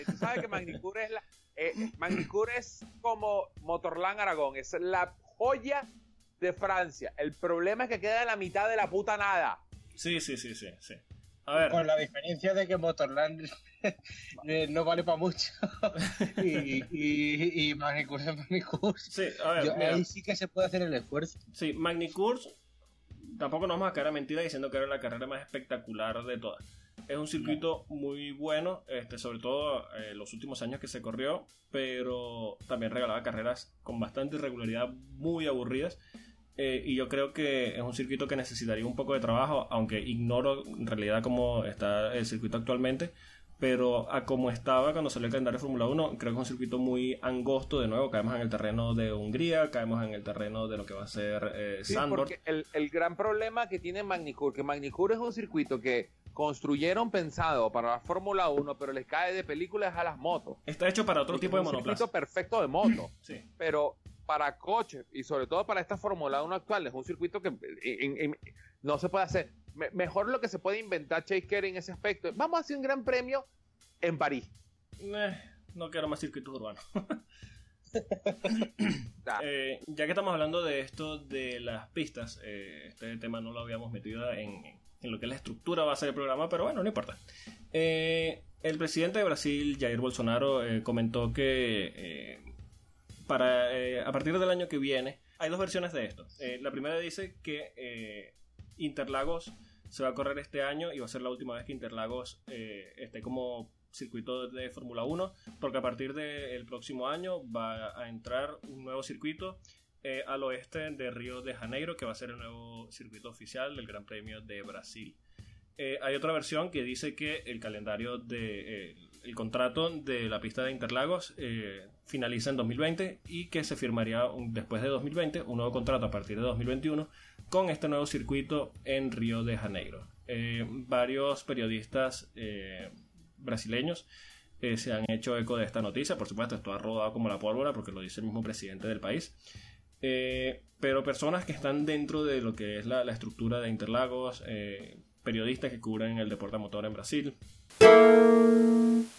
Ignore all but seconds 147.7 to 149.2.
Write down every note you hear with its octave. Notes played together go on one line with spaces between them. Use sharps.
A#3 E4 A4